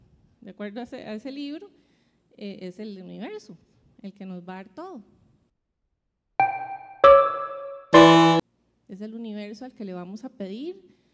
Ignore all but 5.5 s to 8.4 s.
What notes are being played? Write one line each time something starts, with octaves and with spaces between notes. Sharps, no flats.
G5
C#5 D6 E6
E3 D5 C6